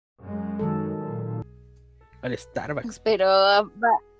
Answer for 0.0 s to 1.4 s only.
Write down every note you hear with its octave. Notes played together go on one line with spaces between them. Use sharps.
F#2 G#3
D#3 F#3 A4
A#2